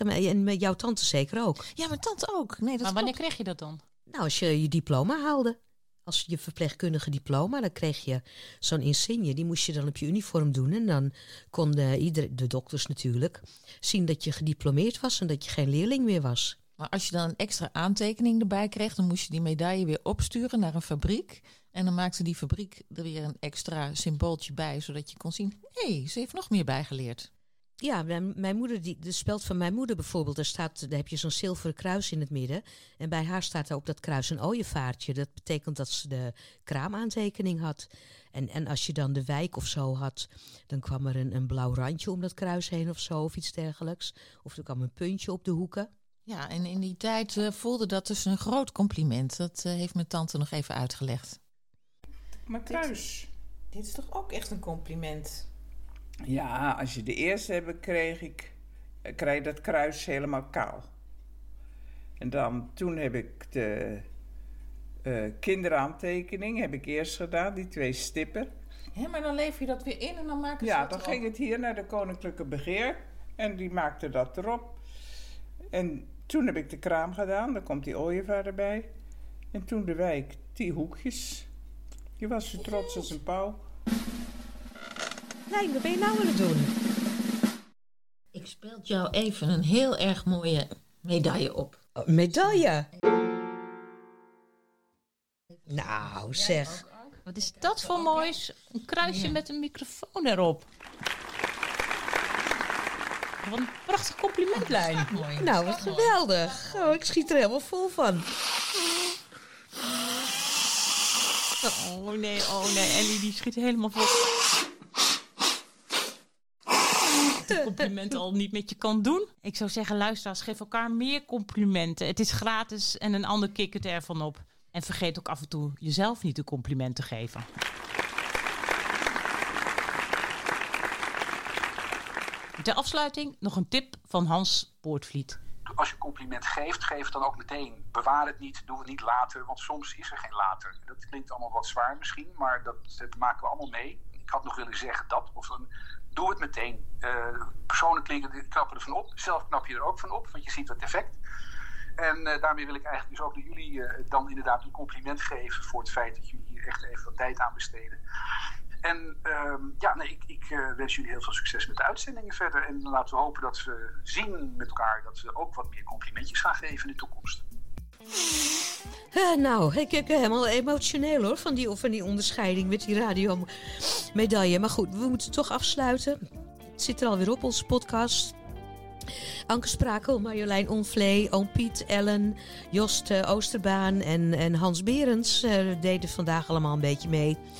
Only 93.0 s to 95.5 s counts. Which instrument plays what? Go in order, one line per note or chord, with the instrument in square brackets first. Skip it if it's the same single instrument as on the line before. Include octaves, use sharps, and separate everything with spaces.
[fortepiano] F3 F#3 A#3 A4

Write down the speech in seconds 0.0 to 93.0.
En, jouw tante zeker ook. Ja, mijn tante ook. Nee, dat maar wanneer kreeg je dat dan? Nou, als je je diploma haalde. als je verpleegkundige diploma, dan kreeg je zo'n insigne. Die moest je dan op je uniform doen. En dan konden ieder, de dokters natuurlijk zien dat je gediplomeerd was en dat je geen leerling meer was. Maar als je dan een extra aantekening erbij kreeg, dan moest je die medaille weer opsturen naar een fabriek. En dan maakte die fabriek er weer een extra symbooltje bij, zodat je kon zien: hé, ze heeft nog meer bijgeleerd. Ja, mijn, mijn moeder, die, de speld van mijn moeder bijvoorbeeld, daar, staat, daar heb je zo'n zilveren kruis in het midden. En bij haar staat er op dat kruis een ooievaartje. Dat betekent dat ze de kraamaantekening had. En, en als je dan de wijk of zo had, dan kwam er een, een blauw randje om dat kruis heen of zo, of iets dergelijks. Of er kwam een puntje op de hoeken. Ja, en in die tijd eh, voelde dat dus een groot compliment. Dat eh, heeft mijn tante nog even uitgelegd. Maar kruis. Dit is toch ook echt een compliment? Ja, als je de eerste hebt, kreeg ik, krijg je dat kruis helemaal kaal. En dan, toen heb ik de eh, kinderaantekening heb ik eerst gedaan, die twee stippen. Ja, maar dan lever je dat weer in en dan maken ze Ja, dat dan erop. ging het hier naar de Koninklijke Begeer en die maakte dat erop. En toen heb ik de kraam gedaan, dan komt die ooievaar erbij. En toen de wijk, die hoekjes. Die was zo trots als een pauw. Nee, wat ben je nou aan het doen? Ik speel jou even een heel erg mooie medaille op. Oh, medaille?